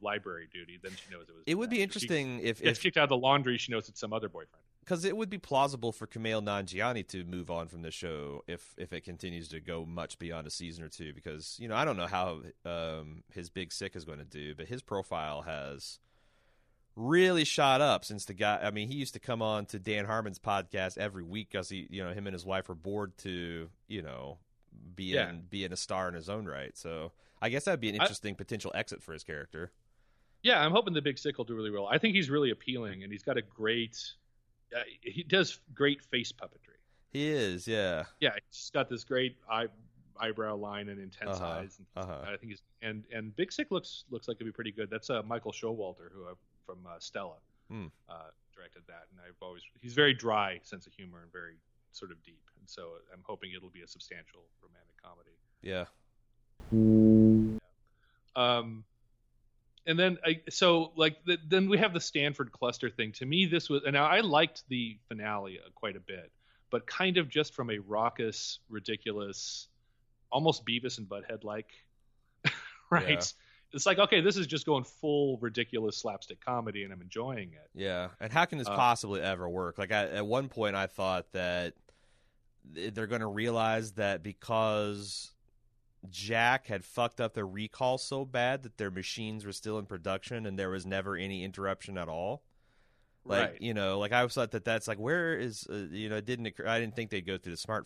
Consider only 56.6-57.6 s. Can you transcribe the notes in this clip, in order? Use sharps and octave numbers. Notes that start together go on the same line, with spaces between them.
A2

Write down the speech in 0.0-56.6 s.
library duty, then she knows it was. it would be Dinesh. If she interesting if, Gets if kicked out of the laundry, she knows it's some other boyfriend. because it would be plausible for Kumail Nanjiani to move on from the show if if it continues to go much beyond a season or two. Because you know I don't know how um, his Big Sick is going to do, but his profile has really shot up since the guy. I mean, he used to come on to Dan Harmon's podcast every week because he, you know, him and his wife were bored to, you know, being Yeah. being a star in his own right. So I guess that'd be an I- interesting potential exit for his character. Yeah, I'm hoping the Big Sick will do really well. I think he's really appealing, and he's got a great. Uh, he does great face puppetry. He is, yeah. Yeah, he's got this great eye, eyebrow line and intense Uh-huh, eyes. And uh-huh. I think he's and and Big Sick looks looks like it'd be pretty good. That's uh, Michael Showalter, who uh, from uh, Stella Hmm. uh, directed that, and I've always he's very dry sense of humor and very sort of deep, and so I'm hoping it'll be a substantial romantic comedy. Yeah.